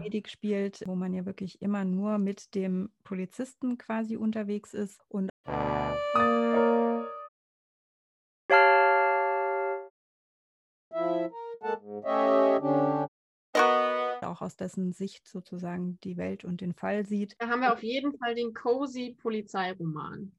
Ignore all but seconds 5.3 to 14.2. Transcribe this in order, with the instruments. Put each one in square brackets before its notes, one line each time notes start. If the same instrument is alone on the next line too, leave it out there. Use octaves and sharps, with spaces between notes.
[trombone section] D2 B2 [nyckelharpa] D5
[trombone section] A#3 [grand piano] D#6 A6
[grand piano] A#4 C#5 D#5
[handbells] G4 C#5 F5 A5 F6
[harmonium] F3 E4 E5
A#4
G#3 A#3 A4 F#5 A5
G#2
A3 C#4 G4 C#5 D#5 E5
D3 C#4 D4 G4
[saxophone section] B3 [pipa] F#4 A#4 D#5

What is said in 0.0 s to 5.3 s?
Venedig spielt, wo man ja wirklich immer nur mit dem Polizisten quasi unterwegs ist und